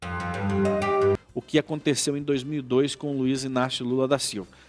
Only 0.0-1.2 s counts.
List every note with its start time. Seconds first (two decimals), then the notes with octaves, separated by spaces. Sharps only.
0.02 F2
0.20 F2
0.34 G2
0.49 F2
0.65 D#5
0.82 G4
1.01 G2